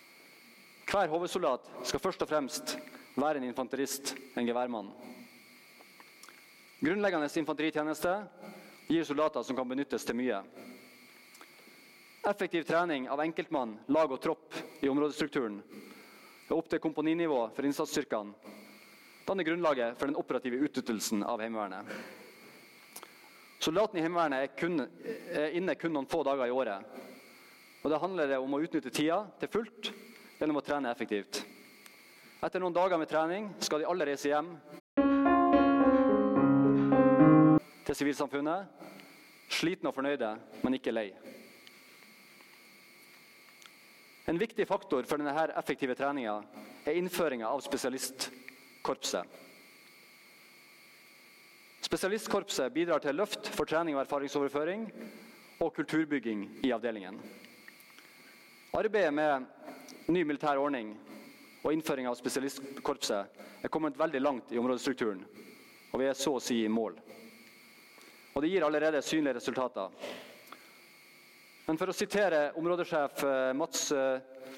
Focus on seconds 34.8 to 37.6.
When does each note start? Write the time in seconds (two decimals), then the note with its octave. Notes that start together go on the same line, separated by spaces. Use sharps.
34.97 C#4
35.25 F4
35.53 C#4
35.80 C4
36.09 G#3
36.36 C#3
36.64 G#3
36.92 C4
37.19 D#3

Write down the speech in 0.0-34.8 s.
Hver HV-soldat skal først og fremst være en infanterist, en geværmann. Grunnleggende infanteritjeneste gir soldater som kan benyttes til mye. Effektiv trening av enkeltmann, lag og tropp i områdestrukturen er opp til kompaninivå for innsatsstyrkene, danner grunnlaget for den operative utnyttelsen av Heimevernet. Soldatene i Heimevernet er, kun, er inne kun noen få dager i året. Og Det handler om å utnytte tida til fullt gjennom å trene effektivt. Etter noen dager med trening skal de alle reise hjem